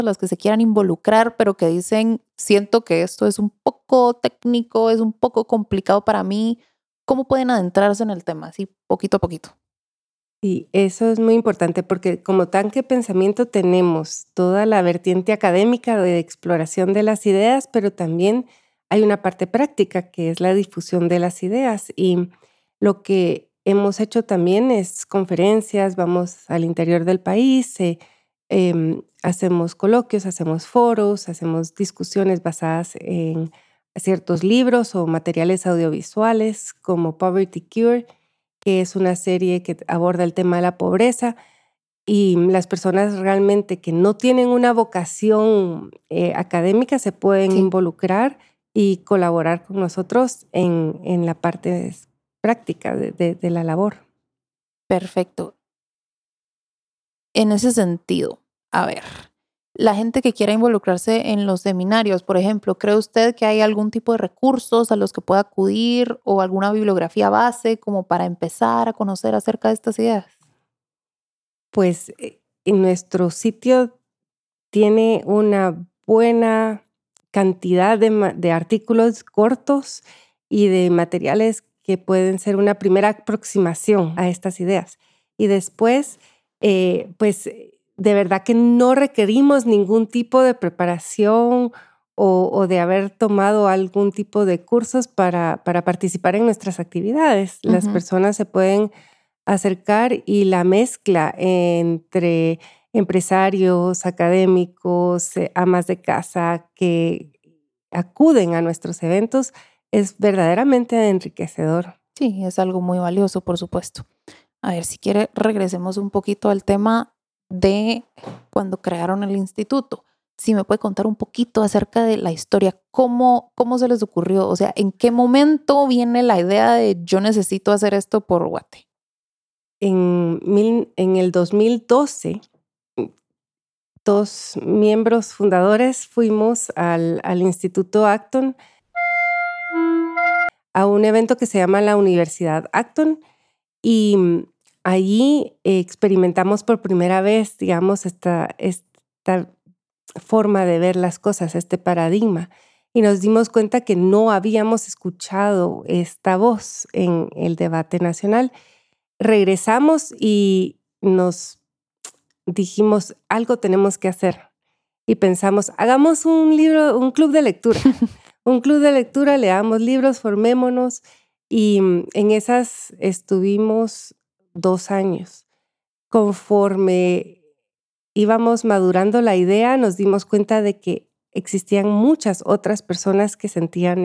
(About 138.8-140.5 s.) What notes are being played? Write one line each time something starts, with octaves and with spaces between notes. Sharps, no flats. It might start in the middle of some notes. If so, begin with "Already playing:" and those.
F5
E4
F5